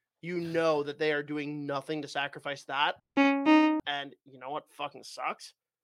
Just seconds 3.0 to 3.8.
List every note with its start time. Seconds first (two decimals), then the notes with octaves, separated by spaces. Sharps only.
3.17 C#4
3.47 D#4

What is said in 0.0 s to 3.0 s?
You know that they are doing nothing to sacrifice that.